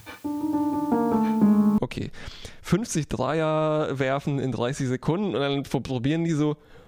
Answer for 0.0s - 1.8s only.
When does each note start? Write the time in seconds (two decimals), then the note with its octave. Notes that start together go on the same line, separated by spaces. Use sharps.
0.24 D4
0.41 D#4
0.53 D4
0.73 D4
0.92 A#3
1.12 A3
1.41 G#3